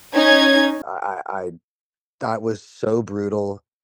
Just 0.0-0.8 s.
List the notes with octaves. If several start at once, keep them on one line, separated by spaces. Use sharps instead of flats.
C#4 D#4 G#6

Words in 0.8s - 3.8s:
I, I, I that was so brutal.